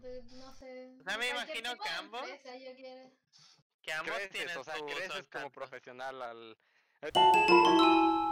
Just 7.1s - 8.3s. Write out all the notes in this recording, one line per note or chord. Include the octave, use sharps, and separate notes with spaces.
F#4 F5 A5 F#7
G#4 E7
F4 A#4 A5 B5
E4 F#4 C6
G#5 C6 E6